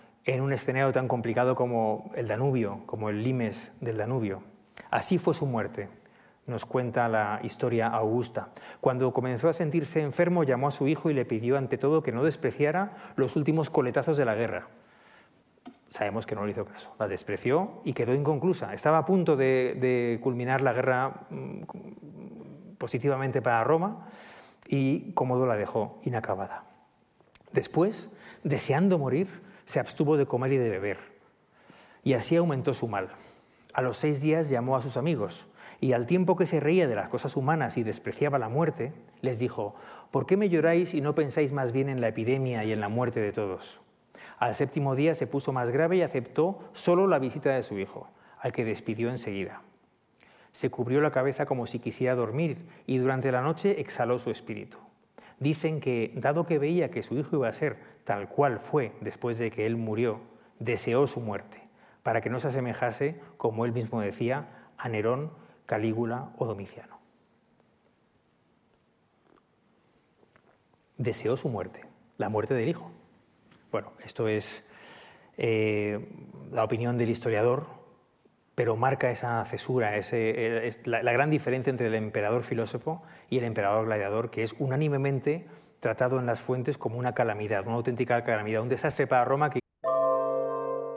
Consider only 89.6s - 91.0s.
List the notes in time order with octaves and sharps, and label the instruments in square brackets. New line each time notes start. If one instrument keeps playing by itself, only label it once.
[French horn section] C#3 A#4 C5 [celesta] E5 C6 D6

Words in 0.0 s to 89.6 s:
en un escenario tan complicado como el Danubio, como el Limes del Danubio. Así fue su muerte, nos cuenta la historia Augusta. Cuando comenzó a sentirse enfermo, llamó a su hijo y le pidió ante todo que no despreciara los últimos coletazos de la guerra. Sabemos que no le hizo caso, la despreció y quedó inconclusa. Estaba a punto de, culminar la guerra mm, positivamente para Roma y Cómodo la dejó inacabada. Después, deseando morir, se abstuvo de comer y de beber. Y así aumentó su mal. A los seis días llamó a sus amigos y al tiempo que se reía de las cosas humanas y despreciaba la muerte, les dijo, ¿por qué me lloráis y no pensáis más bien en la epidemia y en la muerte de todos? Al séptimo día se puso más grave y aceptó solo la visita de su hijo, al que despidió enseguida. Se cubrió la cabeza como si quisiera dormir y durante la noche exhaló su espíritu. Dicen que, dado que veía que su hijo iba a ser tal cual fue después de que él murió, deseó su muerte, para que no se asemejase, como él mismo decía, a Nerón, Calígula o Domiciano. Deseó su muerte, la muerte del hijo. Bueno, esto es eh, la opinión del historiador, pero marca esa cesura, ese, la, gran diferencia entre el emperador filósofo y el emperador gladiador, que es unánimemente tratado en las fuentes como una calamidad, una auténtica calamidad, un desastre para Roma que